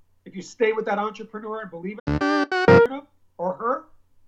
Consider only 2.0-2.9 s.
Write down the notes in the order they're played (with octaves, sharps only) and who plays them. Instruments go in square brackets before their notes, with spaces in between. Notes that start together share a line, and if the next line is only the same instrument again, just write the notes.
[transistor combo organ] D2
D4 G4
F#4
[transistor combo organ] G2 C3 F3 [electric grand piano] A#4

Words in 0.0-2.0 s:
if you stay with that entrepreneur and believe